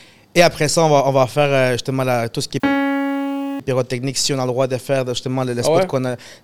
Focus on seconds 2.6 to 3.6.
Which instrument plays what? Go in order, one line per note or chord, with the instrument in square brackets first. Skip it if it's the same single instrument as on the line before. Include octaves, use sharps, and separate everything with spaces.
[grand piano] C#4